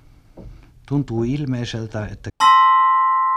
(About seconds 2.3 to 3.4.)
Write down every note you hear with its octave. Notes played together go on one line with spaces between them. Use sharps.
A5 C6 E6 A#6 B6